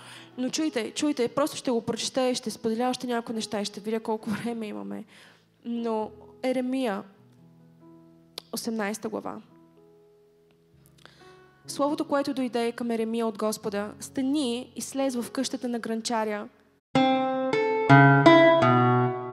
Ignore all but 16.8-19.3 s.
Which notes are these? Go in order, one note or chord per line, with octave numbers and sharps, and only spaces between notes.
C4
A4
C#3
E4
B2